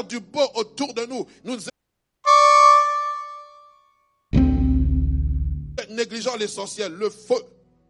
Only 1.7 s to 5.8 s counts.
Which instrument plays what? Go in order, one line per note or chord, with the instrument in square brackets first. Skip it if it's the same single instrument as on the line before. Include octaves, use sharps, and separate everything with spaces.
[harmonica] D5 C#6
[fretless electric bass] A1 D2 G3 C4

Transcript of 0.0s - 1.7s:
du beau autour de nous, nous